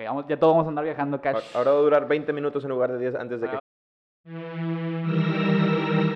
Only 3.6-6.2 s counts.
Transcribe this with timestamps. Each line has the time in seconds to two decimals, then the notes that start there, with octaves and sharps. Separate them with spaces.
4.24 E3
5.01 D#3 E3 G3 A#4 E6 A#6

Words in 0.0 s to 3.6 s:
Vamos- ya todos vamos a andar viajando. A- Ahora va a durar 20 minutos en lugar de 10 antes de que Ah,